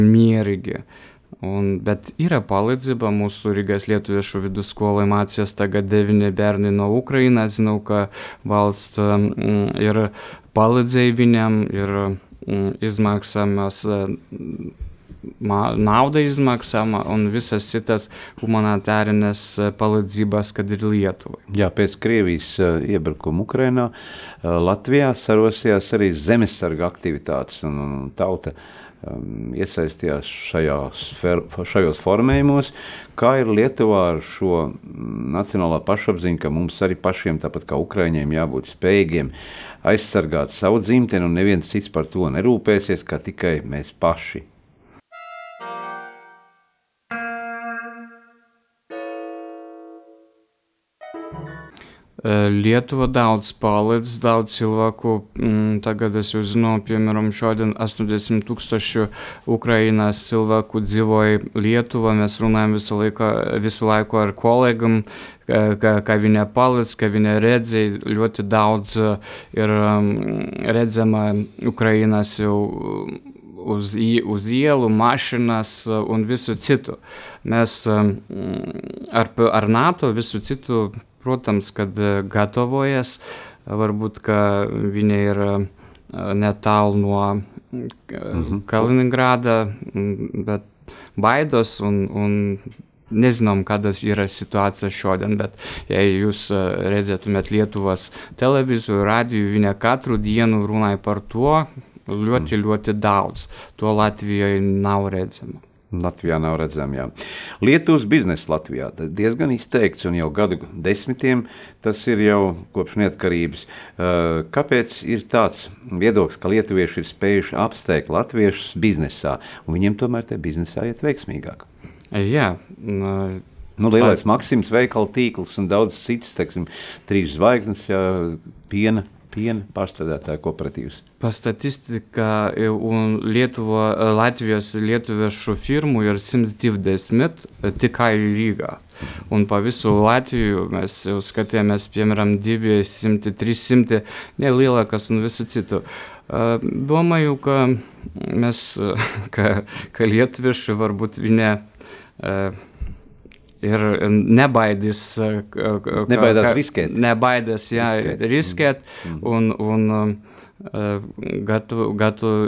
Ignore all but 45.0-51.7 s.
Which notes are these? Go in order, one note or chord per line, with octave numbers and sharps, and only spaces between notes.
E5 F5
F3 G3 A#3 G6
F#5 G5
A#3
E4 A4 B4 C#5 F5
D#5 E5 F#5
E4 G#4 A4 D#5
C#2 D3 E3 F#3 B5
E3 C#6 F#6 A6 A#6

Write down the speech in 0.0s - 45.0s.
mierīgi. Un, bet yra palīdzība mūsų Rīgas lietuviešu vidusskolai mācījās tagad devyni bērni no Ukrainas. Žinau, ka valsts mm, ir palīdzēja viņam, ir mm, izmaksamas nauda izmaksāma un visas citas humanitārinās palīdzības, kad ir Lietuvai. Jā, pēc Krievijas iebrukuma Ukrainā Latvijā sarosījās arī zemesarga aktivitātes un, un tauta um, iesaistījās šajās, šajos formējumos. Kā ir Lietuvā ar šo nacionālā pašapziņu, ka mums arī pašiem, tāpat kā Ukraiņiem, jābūt spējīgiem aizsargāt savu dzimteni, un neviens cits par to nerūpēsies, kā tikai mēs paši?